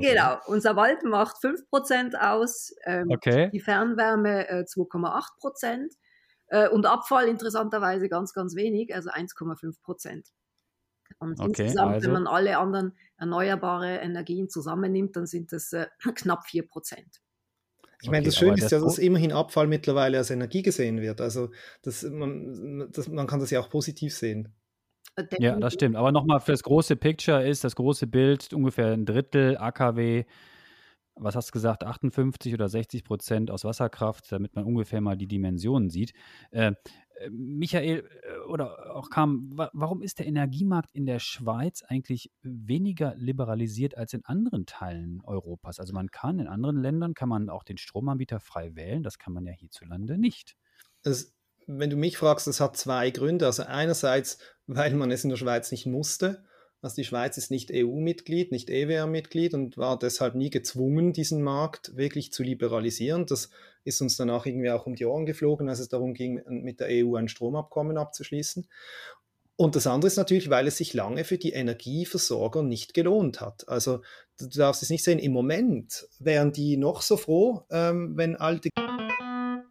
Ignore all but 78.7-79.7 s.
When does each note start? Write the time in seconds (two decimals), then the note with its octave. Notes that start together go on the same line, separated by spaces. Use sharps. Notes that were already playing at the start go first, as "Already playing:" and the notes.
78.77 A#3
78.88 B3
78.99 A3
79.09 B4
79.20 B3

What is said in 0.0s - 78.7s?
Genau, oder? unser Wald macht 5% aus, ähm, okay. die Fernwärme äh, 2,8% äh, und Abfall interessanterweise ganz, ganz wenig, also 1,5%. Und okay, insgesamt, also. wenn man alle anderen erneuerbare Energien zusammennimmt, dann sind es äh, knapp 4%. Ich meine, das Schöne ist ja, dass immerhin Abfall mittlerweile als Energie gesehen wird. Also das, man, das, man kann das ja auch positiv sehen. Ja, das stimmt. Aber nochmal für das große Picture ist das große Bild ungefähr ein Drittel AKW, was hast du gesagt, 58 oder 60 Prozent aus Wasserkraft, damit man ungefähr mal die Dimensionen sieht. Äh, äh Michael äh, oder auch Kam, warum ist der Energiemarkt in der Schweiz eigentlich weniger liberalisiert als in anderen Teilen Europas? Also man kann in anderen Ländern kann man auch den Stromanbieter frei wählen, das kann man ja hierzulande nicht. Es, wenn du mich fragst, das hat zwei Gründe. Also einerseits, weil man es in der Schweiz nicht musste also die Schweiz ist nicht EU-Mitglied, nicht EWR-Mitglied und war deshalb nie gezwungen, diesen Markt wirklich zu liberalisieren. Das ist uns danach irgendwie auch um die Ohren geflogen, als es darum ging, mit der EU ein Stromabkommen abzuschließen. Und das andere ist natürlich, weil es sich lange für die Energieversorger nicht gelohnt hat. Also du darfst es nicht sehen, im Moment wären die noch so froh, ähm, wenn alte